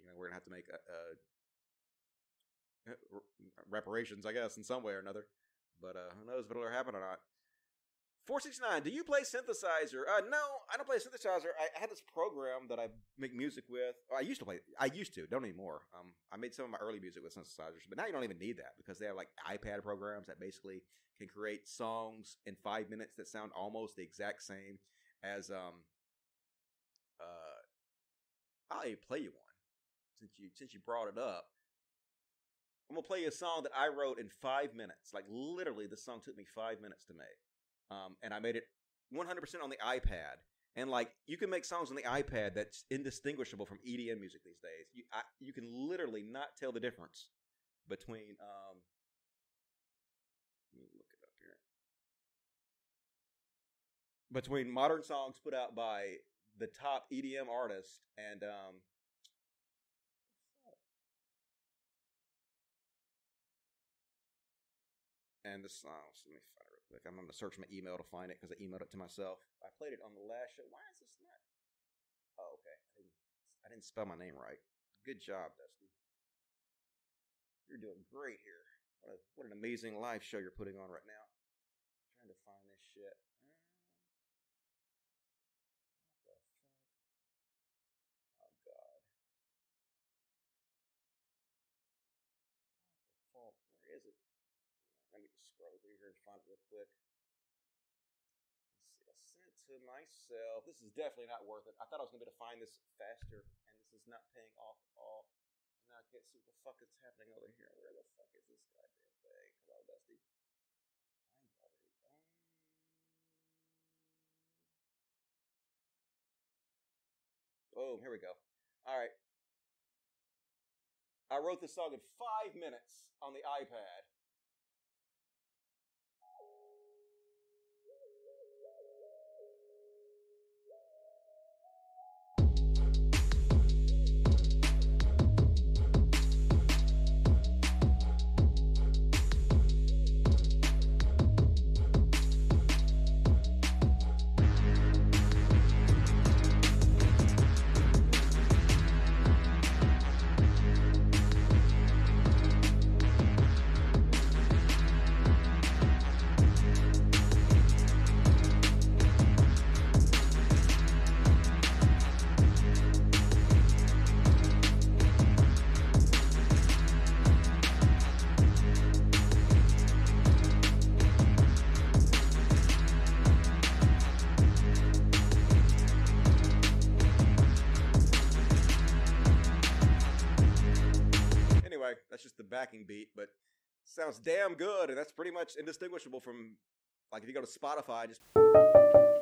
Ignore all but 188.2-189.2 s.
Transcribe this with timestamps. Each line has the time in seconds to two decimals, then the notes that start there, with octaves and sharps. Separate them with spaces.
188.36 A4
188.55 D#5
188.75 D5
188.94 D5